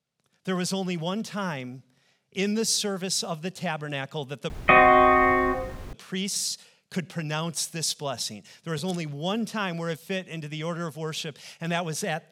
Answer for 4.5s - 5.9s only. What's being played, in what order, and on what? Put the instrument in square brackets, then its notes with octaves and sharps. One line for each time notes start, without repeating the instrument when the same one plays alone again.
[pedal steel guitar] C4 F#4 D#5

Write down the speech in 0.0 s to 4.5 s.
There was only one time in the service of the tabernacle that the